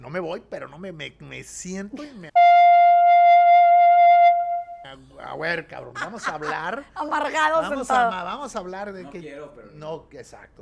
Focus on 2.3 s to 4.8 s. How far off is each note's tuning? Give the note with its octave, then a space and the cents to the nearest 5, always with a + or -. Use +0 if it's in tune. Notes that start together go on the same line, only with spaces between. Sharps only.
F5 +0